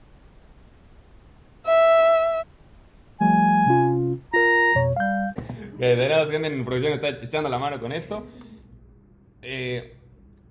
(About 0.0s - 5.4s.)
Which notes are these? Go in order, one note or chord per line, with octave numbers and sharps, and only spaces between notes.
E5
F3 G3 A3 G#5
C3 C#4 F4
F4 A#4 A#5
F2 B2 C#5
G3 F5 G6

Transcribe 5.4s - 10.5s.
que tenemos gente en producción que está echando la mano con esto. Eh,